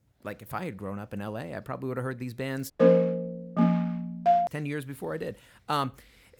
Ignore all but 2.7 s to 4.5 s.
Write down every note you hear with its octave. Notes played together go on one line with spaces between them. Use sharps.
F3 A#3 C#4 A#4 C5
F3 A#3 C#4
F5